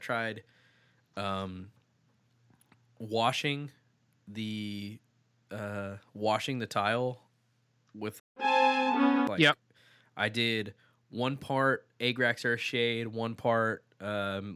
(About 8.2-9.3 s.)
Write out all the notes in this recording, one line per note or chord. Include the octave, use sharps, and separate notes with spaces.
C4 G#5 A5
B3 C#4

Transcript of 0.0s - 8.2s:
tried um, washing the uh, washing the tile with